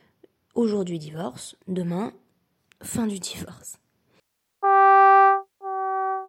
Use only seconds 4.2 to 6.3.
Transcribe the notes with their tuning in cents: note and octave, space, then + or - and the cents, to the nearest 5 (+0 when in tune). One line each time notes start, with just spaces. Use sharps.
G4 -5
G4 -40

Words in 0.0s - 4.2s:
aujourd'hui divorce, demain fin du divorce.